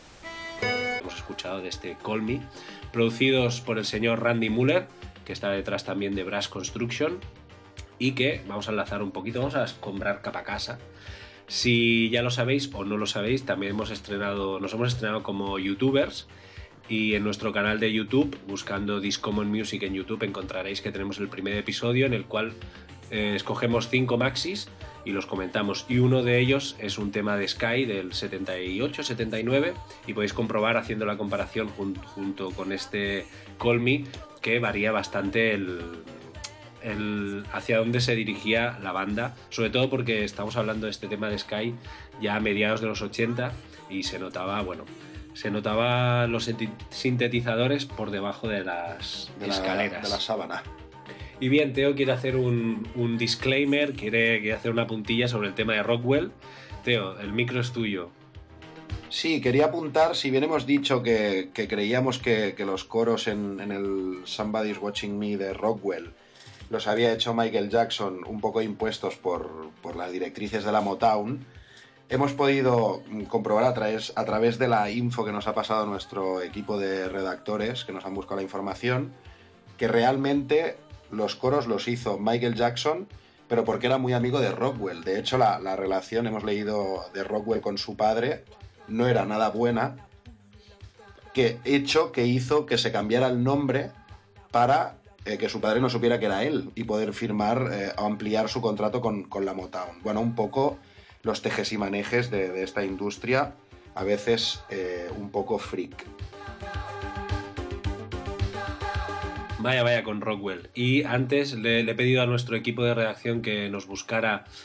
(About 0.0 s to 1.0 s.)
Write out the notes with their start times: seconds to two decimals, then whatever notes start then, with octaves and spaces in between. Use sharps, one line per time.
0.23 E4
0.62 B3 F#5 C#7